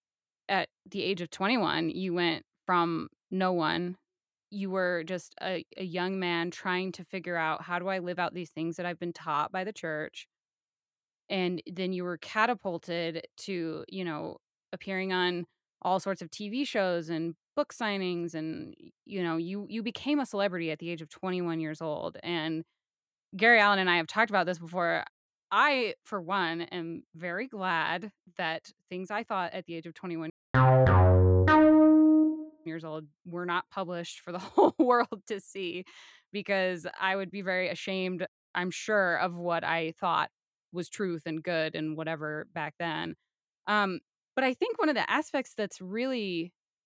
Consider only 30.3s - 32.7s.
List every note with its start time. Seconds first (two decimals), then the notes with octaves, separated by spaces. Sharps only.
30.54 C3
30.86 F#2
31.48 D#4